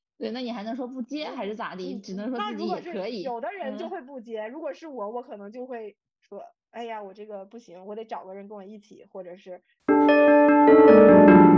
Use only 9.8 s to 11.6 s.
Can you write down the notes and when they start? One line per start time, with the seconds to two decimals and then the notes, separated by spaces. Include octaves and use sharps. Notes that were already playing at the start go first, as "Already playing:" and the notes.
9.88 D4 G4 A4
10.09 D5
10.28 D4
10.48 D4
10.67 C#4 D#4 A4
10.87 G#3 A#3 D5
11.08 F#3 G#3 D4
11.28 F3 G3 D4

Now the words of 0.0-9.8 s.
对，那你还能说不接还是咋的？只能说自己也可以。有的人就会不接，如果是我，我可能就会说，哎呀，我这个不行，我得找个人跟我一起，或者是，